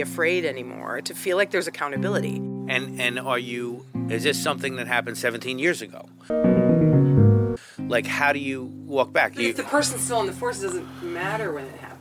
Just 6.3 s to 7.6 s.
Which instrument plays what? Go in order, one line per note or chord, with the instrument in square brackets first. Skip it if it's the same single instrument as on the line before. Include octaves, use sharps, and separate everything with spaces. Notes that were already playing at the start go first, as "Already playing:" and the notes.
Already playing: [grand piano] A#3 D#4
[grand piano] B2 [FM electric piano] F#3
[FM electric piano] F#3
[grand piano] B2 [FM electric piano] E3
[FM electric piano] D#3
[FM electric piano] C#3 [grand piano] F#3
[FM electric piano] G#2 [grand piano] A#3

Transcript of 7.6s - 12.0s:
Like how do you walk back? But You- if the person's still in the force, it doesn't matter when it happens.